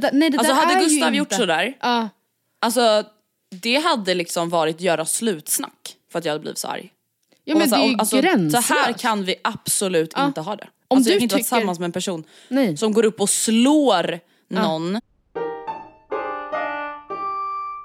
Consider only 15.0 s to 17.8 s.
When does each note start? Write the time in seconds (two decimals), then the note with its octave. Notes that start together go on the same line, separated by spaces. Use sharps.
15.35 G4 A#4 G5
15.67 A5
16.11 D4 G4 G#4 C5
16.52 D4 D#5 F5 G#5
17.10 G4 D6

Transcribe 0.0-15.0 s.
där, nej, det Alltså där hade Gustav inte... gjort sådär, Ja. alltså det hade liksom varit göra slutsnack för att jag hade blivit så arg. Ja men det är ju alltså, gränslöst. Så här kan vi absolut inte ha det. Om alltså, du jag kan inte vara tycker- tillsammans med en person Nej. som går upp och slår någon